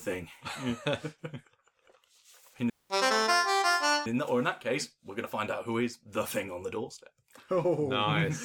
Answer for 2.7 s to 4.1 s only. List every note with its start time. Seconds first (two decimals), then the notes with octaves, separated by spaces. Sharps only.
2.92 G3
3.01 C4
3.10 A3
3.28 F4
3.46 G4
3.64 F4
3.82 D4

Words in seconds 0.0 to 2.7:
thing. and